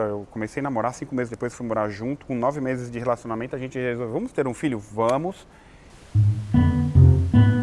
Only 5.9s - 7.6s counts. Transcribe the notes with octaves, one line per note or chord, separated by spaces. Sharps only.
G#2
F2 D3 B3
F2 C3
G#2 B3